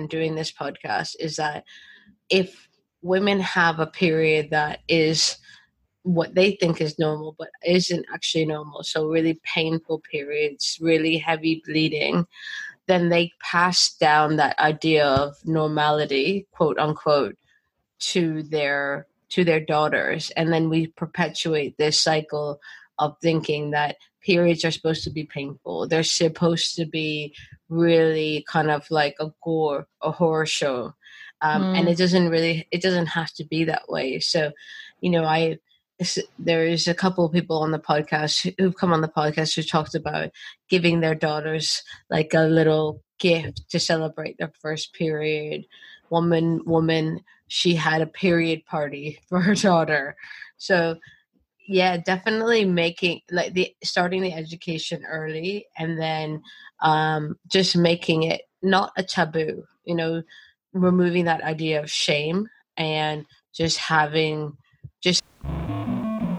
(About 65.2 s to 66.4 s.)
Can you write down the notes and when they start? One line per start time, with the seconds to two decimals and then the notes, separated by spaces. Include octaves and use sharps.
65.44 C#2 E3
65.67 A2 D4
65.87 B2 G3 B3
66.03 A3
66.21 F3 F#3 A#3